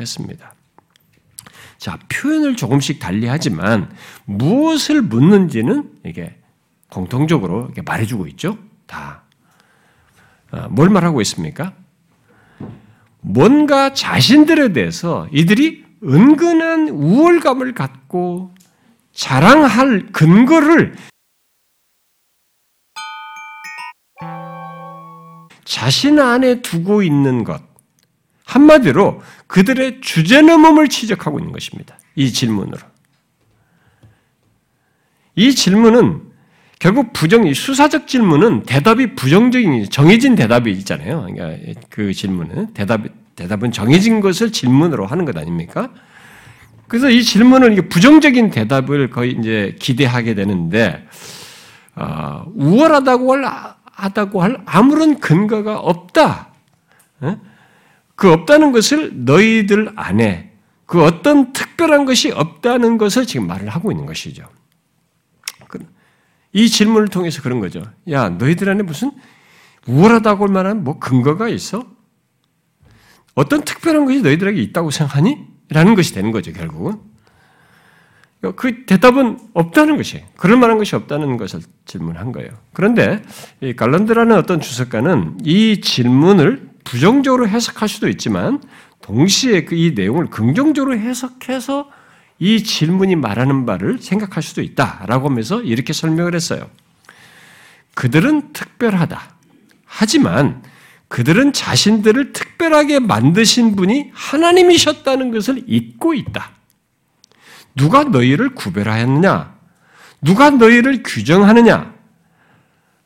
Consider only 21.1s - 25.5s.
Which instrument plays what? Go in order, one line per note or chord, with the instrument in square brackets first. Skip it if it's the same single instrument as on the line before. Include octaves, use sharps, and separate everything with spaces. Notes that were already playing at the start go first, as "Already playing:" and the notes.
[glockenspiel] A5 D#6 F#6 D7 G7
D7
A#6 C#7 D#7
A#5 B5
[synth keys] E3 A5 D7 [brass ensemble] C5 C#5 G5 [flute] C#6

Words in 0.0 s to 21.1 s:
했습니다. 자, 표현을 조금씩 달리하지만 무엇을 묻는지는 이게 공통적으로 말해주고 있죠. 다. 어, 뭘 말하고 있습니까? 뭔가 자신들에 대해서 이들이 은근한 우월감을 갖고 자랑할 근거를